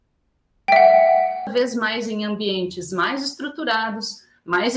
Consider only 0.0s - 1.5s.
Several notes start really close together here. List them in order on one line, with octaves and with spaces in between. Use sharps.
G5 E5 F#5